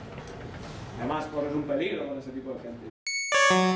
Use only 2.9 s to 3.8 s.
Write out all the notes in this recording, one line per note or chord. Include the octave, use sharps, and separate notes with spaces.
C#7
C#5 D5
F#3